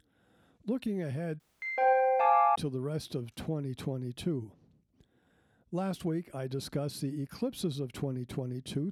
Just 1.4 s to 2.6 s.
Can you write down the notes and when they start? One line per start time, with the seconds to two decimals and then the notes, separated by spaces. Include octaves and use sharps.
1.62 C7
1.78 C5 G5
2.19 F5 G#5 A5 D6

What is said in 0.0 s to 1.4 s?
Looking ahead